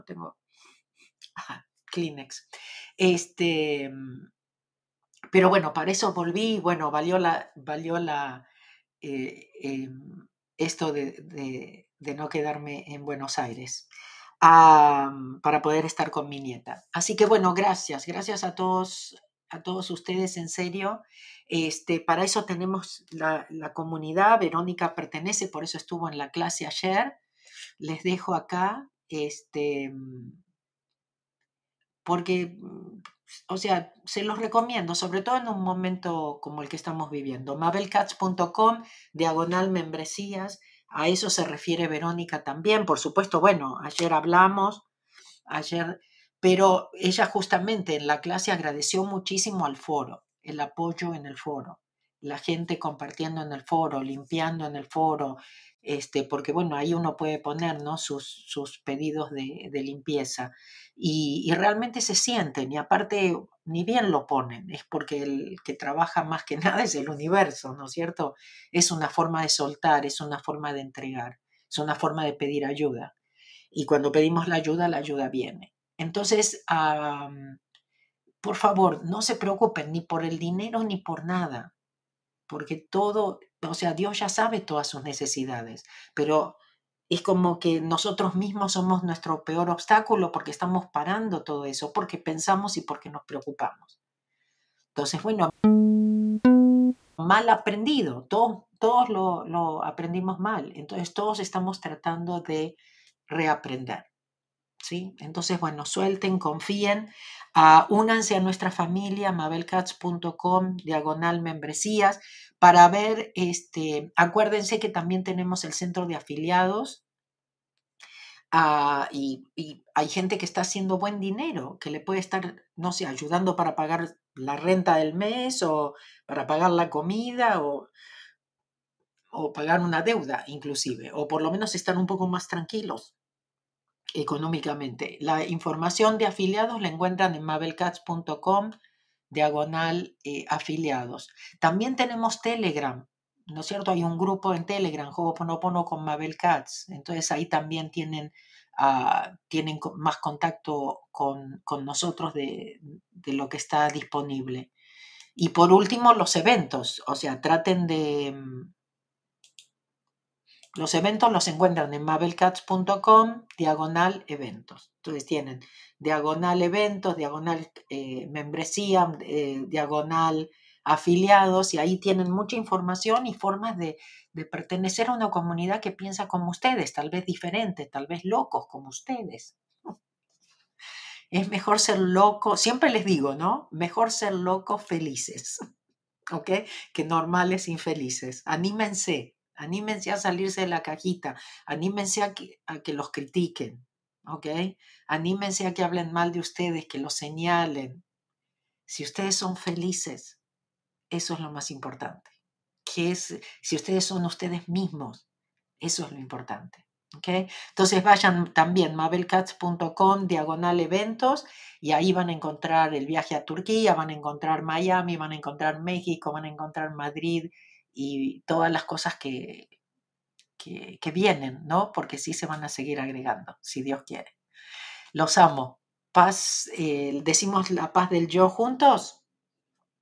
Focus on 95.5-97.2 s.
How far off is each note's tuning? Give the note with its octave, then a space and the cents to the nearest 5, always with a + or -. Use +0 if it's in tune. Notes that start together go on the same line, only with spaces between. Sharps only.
A3 -45
B3 +30